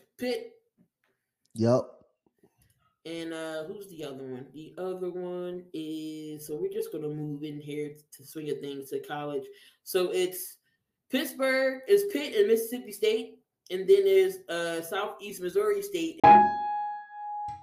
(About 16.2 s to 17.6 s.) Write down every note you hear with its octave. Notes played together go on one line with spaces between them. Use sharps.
G#5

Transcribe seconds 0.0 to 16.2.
Pitt. yep. And uh who's the other one? The other one is so we're just gonna move in here to swing of things to college. So it's Pittsburgh is Pitt and Mississippi State, and then there's uh Southeast Missouri State